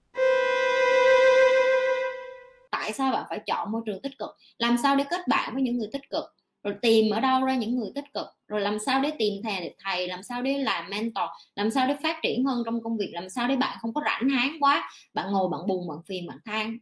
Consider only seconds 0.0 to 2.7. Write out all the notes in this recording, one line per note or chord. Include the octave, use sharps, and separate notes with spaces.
B4 C5